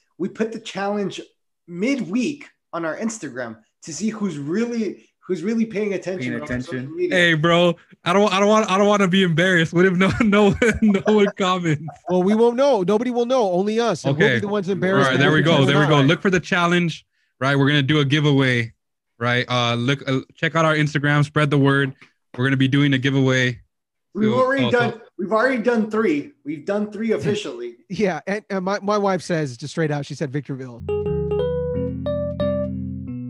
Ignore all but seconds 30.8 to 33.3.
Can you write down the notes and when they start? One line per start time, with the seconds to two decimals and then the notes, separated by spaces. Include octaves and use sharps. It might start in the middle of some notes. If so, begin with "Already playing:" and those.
Already playing: F2 D3 G3
30.89 G#4
31.06 D#2 D3 F3 G#4
31.31 G#4
31.39 B4
31.73 F2 C3 F3 G#3 C4
32.06 D5
32.40 F2 C3 G3 C4 D5
33.07 B2 B3